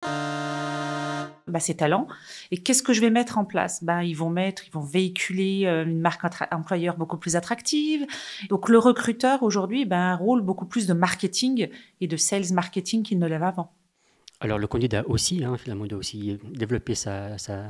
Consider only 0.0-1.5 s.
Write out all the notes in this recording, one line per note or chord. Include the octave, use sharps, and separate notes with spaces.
D3 D#4 F4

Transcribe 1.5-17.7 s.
bah, ces talents et qu'est-ce que je vais mettre en place? Ben ils vont mettre ils vont véhiculer euh, une marque employeur beaucoup plus attractive donc le recruteur aujourd'hui ben un rôle beaucoup plus de marketing et de sales marketing qu'il ne l'avait avant alors le candidat aussi, hein, finalement, aussi développer sa,